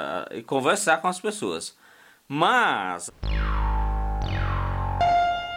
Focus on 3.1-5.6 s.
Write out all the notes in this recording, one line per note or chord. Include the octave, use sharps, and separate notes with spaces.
G#1
F#1
F5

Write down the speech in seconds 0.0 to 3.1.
e conversar com as pessoas. Mas